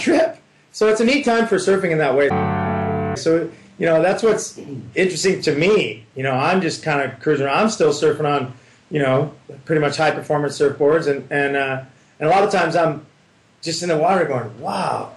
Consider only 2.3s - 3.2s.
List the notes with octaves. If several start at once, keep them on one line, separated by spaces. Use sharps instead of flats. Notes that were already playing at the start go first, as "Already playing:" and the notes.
Already playing: G2 D3 F#3 A3 F#5 G5
D3
A3
D3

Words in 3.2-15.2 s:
So you know that's what's interesting to me. You know, I'm just kind of cruising around. I'm still surfing on, you know, pretty much high performance surfboards, and and uh, and a lot of times I'm just in the water going, wow.